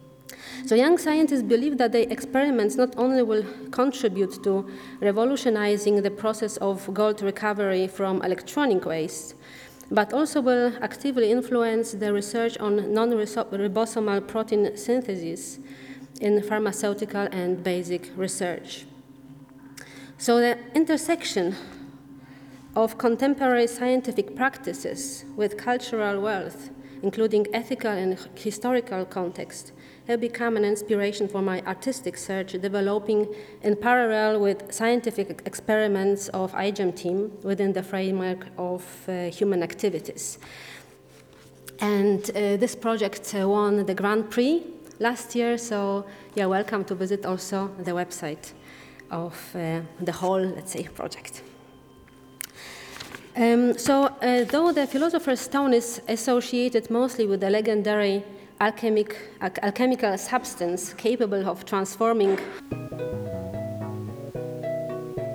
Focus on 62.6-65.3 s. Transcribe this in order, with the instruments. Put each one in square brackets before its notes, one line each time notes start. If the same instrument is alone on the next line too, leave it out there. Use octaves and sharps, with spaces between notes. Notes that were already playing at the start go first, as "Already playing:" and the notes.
Already playing: [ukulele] C#4
[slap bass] B2 D#3 [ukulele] G#4
[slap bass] B2 D#3
[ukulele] B4
[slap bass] G#2 B2
[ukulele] E5
[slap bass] F#2 A#2
[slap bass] G#2 B2 [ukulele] E5
[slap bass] G#2 B2 [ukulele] F#4
[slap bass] A#2 C#3 [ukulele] F#4
[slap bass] B2 D#3 [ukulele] B4
[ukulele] E5
F#4
[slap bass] A#2 C#3 [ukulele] E5